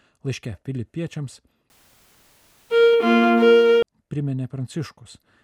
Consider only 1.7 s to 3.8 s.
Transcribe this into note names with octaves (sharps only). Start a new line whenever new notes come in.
A#4
A#3 F4
A#4